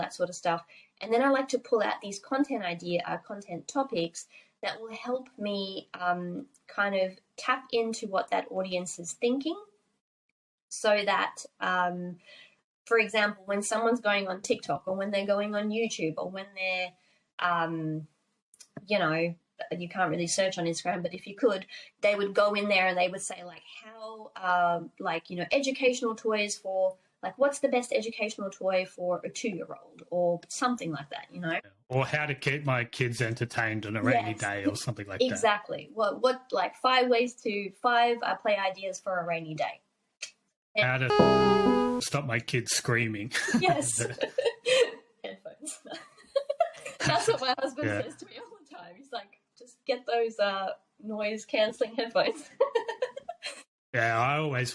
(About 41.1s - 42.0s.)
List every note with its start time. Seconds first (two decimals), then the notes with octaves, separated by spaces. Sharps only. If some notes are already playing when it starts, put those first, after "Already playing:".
Already playing: G#4
41.19 C2
41.42 G3
41.66 B3